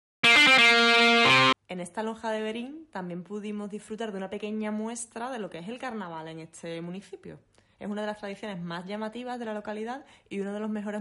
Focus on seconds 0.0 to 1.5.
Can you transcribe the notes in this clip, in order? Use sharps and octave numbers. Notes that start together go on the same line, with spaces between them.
A#3
D4
C4
A#3
C3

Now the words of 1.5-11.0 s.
En esta lonja de Berín también pudimos disfrutar de una pequeña muestra de lo que es el carnaval en este municipio. Es una de las tradiciones más llamativas de la localidad y uno de los mejores